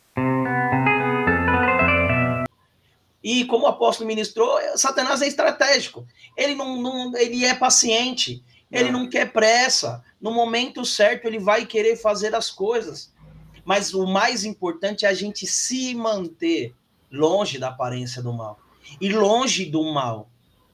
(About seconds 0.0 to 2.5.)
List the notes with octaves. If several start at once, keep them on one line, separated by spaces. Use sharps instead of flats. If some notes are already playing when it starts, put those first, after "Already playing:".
C3
B3
C3
G#4
B3
F2 A4
B4
B3
B4
C5
F2 E5
D5
B2 E5